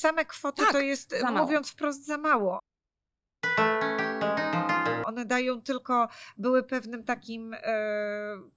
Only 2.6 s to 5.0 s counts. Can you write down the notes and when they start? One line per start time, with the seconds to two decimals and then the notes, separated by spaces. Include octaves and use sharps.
3.43 B4
3.57 A3
3.81 C#4
3.98 G4
4.21 G#3
4.37 D#4
4.53 F3
4.69 F4
4.85 A#2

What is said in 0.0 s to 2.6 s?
same kwoty Tak, to jest, mówiąc wprost, za mało.